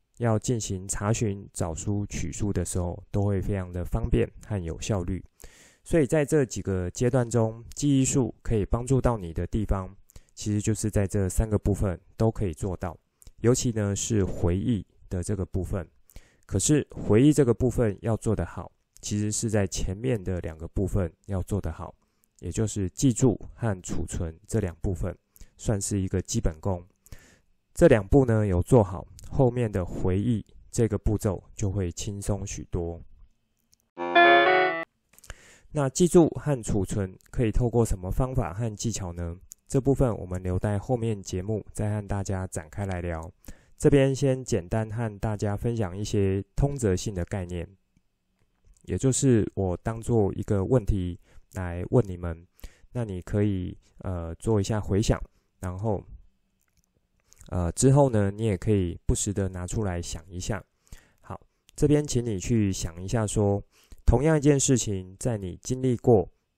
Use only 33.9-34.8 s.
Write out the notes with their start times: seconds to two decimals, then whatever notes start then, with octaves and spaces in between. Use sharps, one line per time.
33.99 F2
34.15 F4
34.22 C#3
34.46 E3 F#4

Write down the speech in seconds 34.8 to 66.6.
那记住和储存可以透过什么方法和技巧呢？这部分我们留待后面节目再和大家展开来聊。这边先简单和大家分享一些通则性的概念，也就是我当做一个问题来问你们，那你可以呃做一下回想，然后。呃，之后呢，你也可以不时的拿出来想一下。好，这边请你去想一下说，说同样一件事情，在你经历过